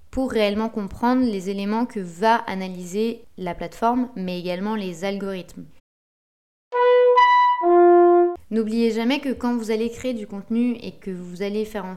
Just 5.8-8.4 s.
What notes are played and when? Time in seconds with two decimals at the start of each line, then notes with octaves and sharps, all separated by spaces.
6.74 B4
7.17 B5
7.63 F4